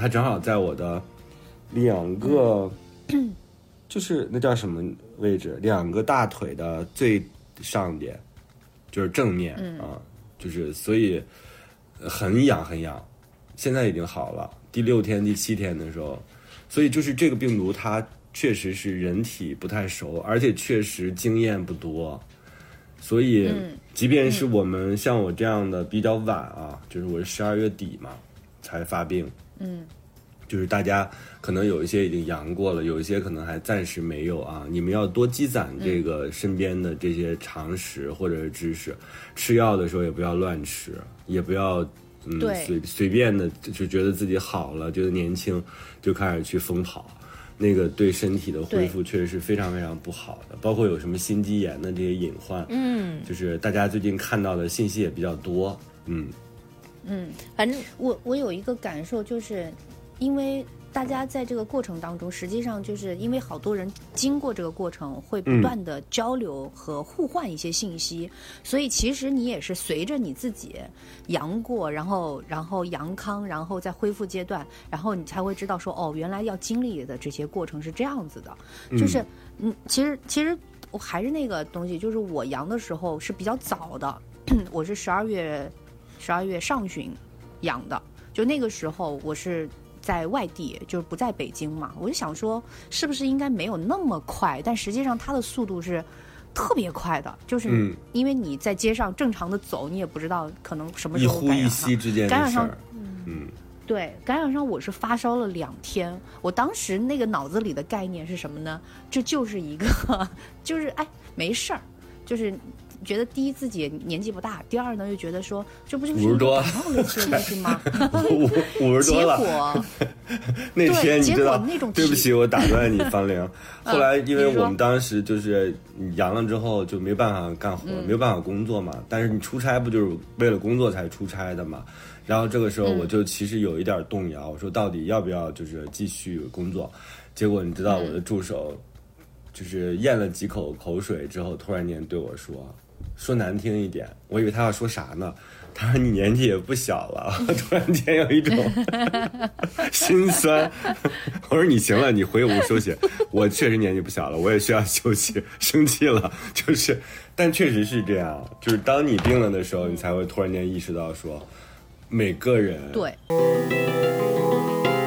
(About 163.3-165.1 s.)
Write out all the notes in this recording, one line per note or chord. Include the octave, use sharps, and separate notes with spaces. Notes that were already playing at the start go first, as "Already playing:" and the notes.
Already playing: E3
C3
B3
C3 E5
E3 D5
E3 F5
G#3
E3
B3
G#3
C3 F5